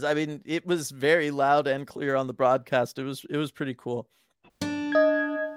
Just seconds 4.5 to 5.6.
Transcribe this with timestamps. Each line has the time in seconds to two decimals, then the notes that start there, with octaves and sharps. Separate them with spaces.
4.61 D4
4.92 D#5 G#6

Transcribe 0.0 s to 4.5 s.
I mean, it was very loud and clear on the broadcast. It was it was pretty cool.